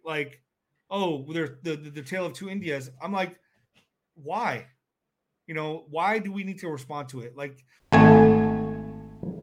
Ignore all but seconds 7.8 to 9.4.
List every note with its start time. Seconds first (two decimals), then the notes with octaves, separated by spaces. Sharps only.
7.92 G#1 A3 G#5